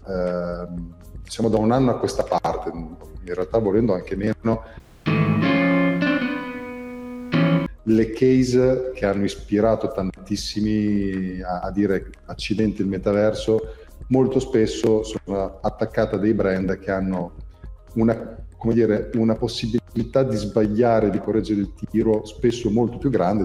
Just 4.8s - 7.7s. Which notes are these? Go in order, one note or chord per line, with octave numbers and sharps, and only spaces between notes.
G#2 D#3 E3 A3
F3 C#4 F4
C4 D4
B3
E3 F3 C#4